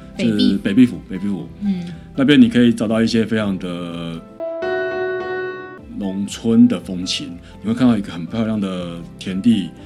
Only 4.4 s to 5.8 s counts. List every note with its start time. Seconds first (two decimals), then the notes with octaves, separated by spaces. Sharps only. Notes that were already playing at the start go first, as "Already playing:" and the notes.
Already playing: E4
4.62 F#4
4.91 F#4
5.20 F#4